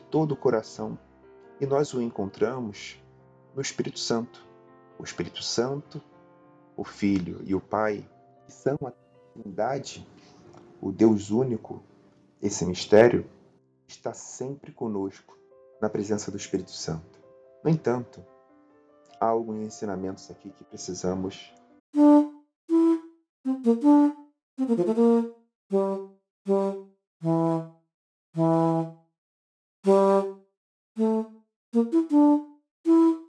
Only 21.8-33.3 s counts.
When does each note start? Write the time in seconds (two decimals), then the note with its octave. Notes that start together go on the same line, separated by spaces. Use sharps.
21.95 D4
22.70 E4
23.45 C4
23.64 A#3
23.82 D4
24.58 C4
24.68 A#3
24.77 F3
24.86 A3
24.96 A#3
25.71 G3
26.47 G3
27.22 E3
28.35 E3
29.85 G3
30.97 A3
31.74 A#3
31.92 E4
32.11 D4
32.86 E4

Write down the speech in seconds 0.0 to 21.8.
todo o coração e nós o encontramos no Espírito Santo. O Espírito Santo, o Filho e o Pai, que são a Trindade, o Deus único, esse mistério, está sempre conosco na presença do Espírito Santo. No entanto, há alguns ensinamentos aqui que precisamos